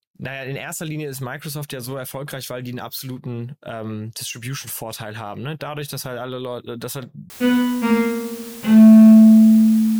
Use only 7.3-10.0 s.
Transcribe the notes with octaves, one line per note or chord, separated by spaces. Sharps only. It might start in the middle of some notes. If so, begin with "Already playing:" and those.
B3
A#3
A3